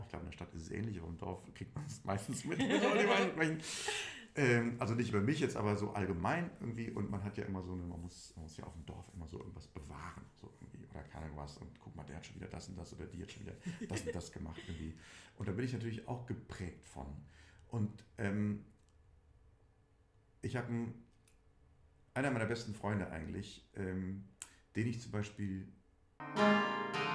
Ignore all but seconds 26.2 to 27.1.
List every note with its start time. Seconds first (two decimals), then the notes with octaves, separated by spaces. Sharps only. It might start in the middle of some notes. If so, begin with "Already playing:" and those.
Already playing: D3 C4 D#4
26.36 A#2 G3 G#3 A#3 F4
26.94 D3 F3 G#3 D#4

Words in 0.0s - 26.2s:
Ich glaube, in der Stadt ist es ähnlich, aber im Dorf kriegt man es meistens mit. Ähm, also nicht über mich jetzt, aber so allgemein irgendwie. Und man hat ja immer so eine, man muss, man muss ja auf dem Dorf immer so irgendwas bewahren. So irgendwie, oder keine Ahnung was. Und guck mal, der hat schon wieder das und das oder die hat schon wieder das und das gemacht irgendwie. Und da bin ich natürlich auch geprägt von. Und ähm, ich habe einen, einer meiner besten Freunde eigentlich, ähm, den ich zum Beispiel